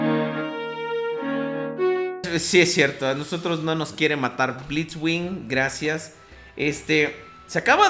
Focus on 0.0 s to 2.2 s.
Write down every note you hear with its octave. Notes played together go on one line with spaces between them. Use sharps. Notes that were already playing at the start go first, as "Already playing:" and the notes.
Already playing: D#3 A#3 C#4
A#4
D#3 A#3 C#4
F#4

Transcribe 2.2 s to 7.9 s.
es- sí, es cierto. A nosotros no nos quiere matar Blitzwing. Gracias. Este. Se acaba